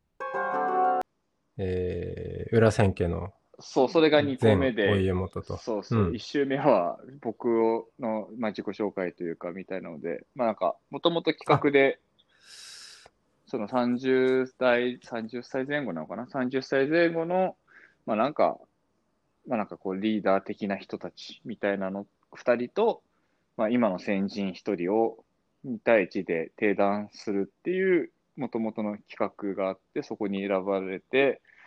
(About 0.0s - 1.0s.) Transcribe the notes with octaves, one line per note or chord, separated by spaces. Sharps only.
C5 G#5 C#6
G3 C5 F5 F#5
C4 D4 A4 D5
F#4
F5